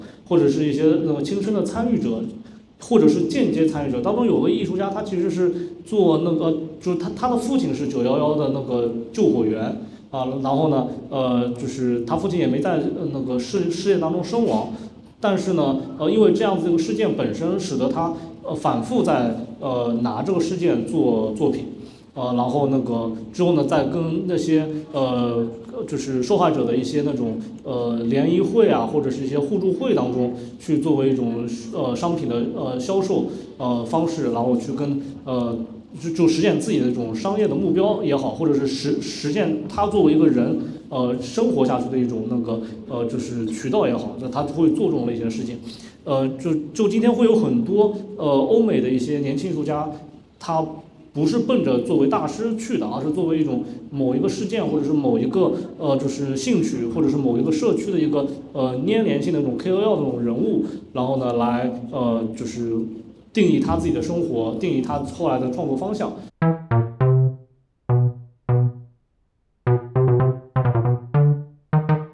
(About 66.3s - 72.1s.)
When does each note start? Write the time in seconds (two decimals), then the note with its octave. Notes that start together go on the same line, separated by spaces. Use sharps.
66.42 E3
66.71 A#2
67.01 C3
67.89 B2
68.49 B2
69.67 B2
69.96 C3
70.08 B2
70.20 C3
70.56 C3
70.65 B2
70.75 A#2
70.85 B2
71.14 D3
71.73 D#3
71.89 D#3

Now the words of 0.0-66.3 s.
或者是一些那个亲身的参与者，或者是间接参与者。当中有个艺术家，他其实是做那个，就是他他的父亲是九幺幺的那个救火员啊，然后呢，呃，就是他父亲也没在那个事事件当中身亡，但是呢，呃，因为这样子这个事件本身，使得他呃反复在呃拿这个事件做作品。呃，然后那个之后呢，再跟那些呃，就是受害者的一些那种呃联谊会啊，或者是一些互助会当中，去作为一种呃商品的呃销售呃方式，然后去跟呃就就实现自己的这种商业的目标也好，或者是实实现他作为一个人呃生活下去的一种那个呃就是渠道也好，那他会做这种类型的事情。呃，就就今天会有很多呃欧美的一些年轻艺术家，他。不是奔着作为大师去的，而是作为一种某一个事件，或者是某一个呃，就是兴趣，或者是某一个社区的一个呃粘连性的这种 KOL 这种人物，然后呢，来呃，就是 定义他自己的生活，定义他后来的创作方向，